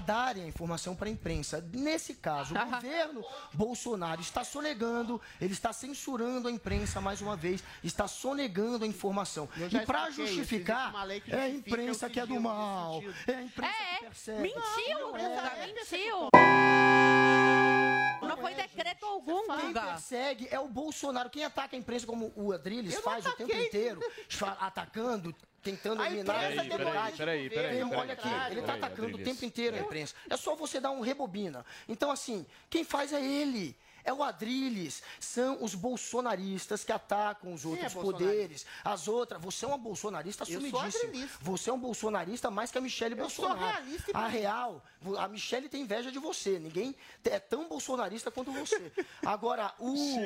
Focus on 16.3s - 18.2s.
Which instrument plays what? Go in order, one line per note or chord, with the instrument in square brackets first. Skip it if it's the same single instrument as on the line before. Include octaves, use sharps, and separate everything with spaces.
[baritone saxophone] C3 [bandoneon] G5 G#5 [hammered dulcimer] B5